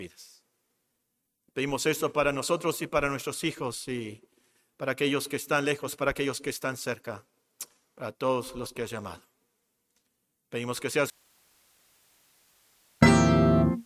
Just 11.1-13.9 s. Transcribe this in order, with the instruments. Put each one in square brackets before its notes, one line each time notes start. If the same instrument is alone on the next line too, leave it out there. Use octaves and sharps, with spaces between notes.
[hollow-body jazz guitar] D#2 A2 [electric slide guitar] F3 C4 [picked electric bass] A#3 [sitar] G4 E5